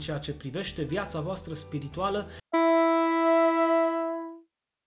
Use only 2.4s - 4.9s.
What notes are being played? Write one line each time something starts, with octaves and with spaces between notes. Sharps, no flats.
E4 E5